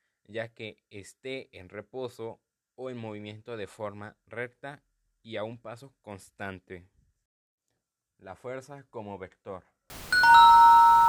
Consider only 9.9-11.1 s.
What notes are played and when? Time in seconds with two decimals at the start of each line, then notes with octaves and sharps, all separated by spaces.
10.12 F#6
10.23 A#5
10.34 E6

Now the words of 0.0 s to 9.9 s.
ya que esté en reposo o en movimiento de forma recta y a un paso constante. La fuerza como vector.